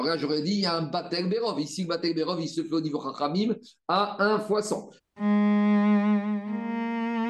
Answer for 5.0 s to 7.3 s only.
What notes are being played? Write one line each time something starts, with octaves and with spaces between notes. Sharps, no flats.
G#3
A#3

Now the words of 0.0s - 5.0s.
là j'aurais dit il y a un Batel Berov. Ici, le Batel Berov, il se fait au niveau Chachamim à 1 fois 100.